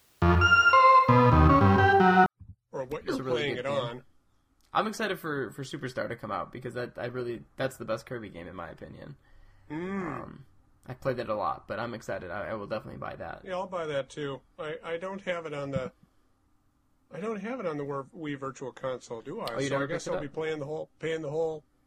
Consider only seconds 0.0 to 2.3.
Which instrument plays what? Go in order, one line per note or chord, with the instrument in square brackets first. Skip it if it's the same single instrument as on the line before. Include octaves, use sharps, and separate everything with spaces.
[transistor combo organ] F2
F6
C5
B2
D#2
C#4
G2
G4
F#3